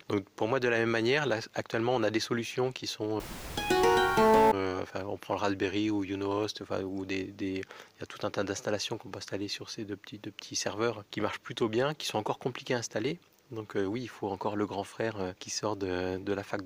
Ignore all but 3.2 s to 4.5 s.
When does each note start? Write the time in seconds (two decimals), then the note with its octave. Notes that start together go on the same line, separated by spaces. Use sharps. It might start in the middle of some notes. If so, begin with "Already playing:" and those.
3.57 G#5
3.70 F#4
3.83 A#4
3.97 G5
4.17 A3
4.34 C#4